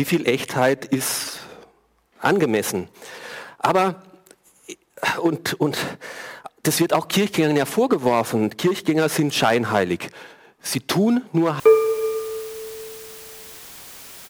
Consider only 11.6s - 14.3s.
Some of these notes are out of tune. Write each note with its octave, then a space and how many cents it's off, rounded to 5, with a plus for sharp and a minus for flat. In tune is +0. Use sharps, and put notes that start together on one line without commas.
A4 +5